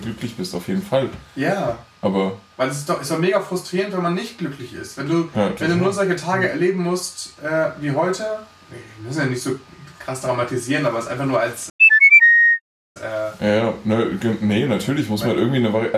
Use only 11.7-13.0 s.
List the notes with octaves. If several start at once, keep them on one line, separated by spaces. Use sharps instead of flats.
E7
A6
C#7
D7
A#6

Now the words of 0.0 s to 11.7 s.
glücklich bist, auf jeden Fall. Ja. Aber Weil es ist doch, ist doch mega frustrierend, wenn man nicht glücklich ist. Wenn du, Ja, wenn du nur solche Tage erleben musst äh, wie heute, wir müssen ja nicht so krass dramatisieren, aber es ist einfach nur als.